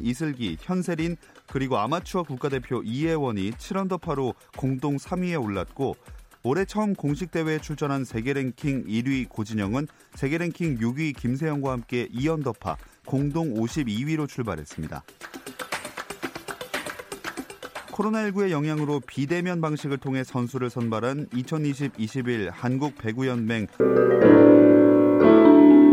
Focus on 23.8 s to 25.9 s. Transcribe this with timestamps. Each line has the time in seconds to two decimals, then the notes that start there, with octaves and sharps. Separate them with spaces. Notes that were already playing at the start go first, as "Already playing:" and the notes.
Already playing: B2 G3 C4 F#4 G4 A4 B4
23.96 G4 B4
24.11 D5
24.21 A2 F#3 B3 D4 A4 C5
25.20 F#3 A3 E4 F#4 A4
25.45 D4
25.71 C4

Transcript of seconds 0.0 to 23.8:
이슬기, 현세린 그리고 아마추어 국가대표 이혜원이 7언더파로 공동 3위에 올랐고 올해 처음 공식 대회에 출전한 세계 랭킹 1위 고진영은 세계 랭킹 6위 김세영과 함께 2언더파 공동 52위로 출발했습니다. 코로나19의 영향으로 비대면 방식을 통해 선수를 선발한 2020-21 한국 배구연맹